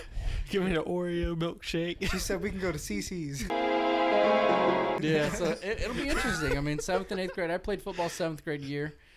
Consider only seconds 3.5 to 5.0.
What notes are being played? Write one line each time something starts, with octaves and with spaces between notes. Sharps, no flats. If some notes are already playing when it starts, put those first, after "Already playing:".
Already playing: A#3 C4 E4 G#4 C5 F5
G#3
A3
G#3
F#3
F#3